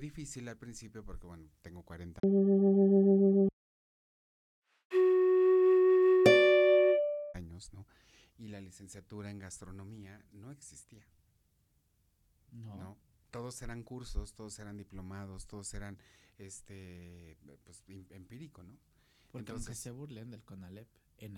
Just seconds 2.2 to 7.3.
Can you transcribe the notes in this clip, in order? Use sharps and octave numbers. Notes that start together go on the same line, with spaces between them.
G3
F#4
D5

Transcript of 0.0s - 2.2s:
difícil al principio porque, bueno, tengo 40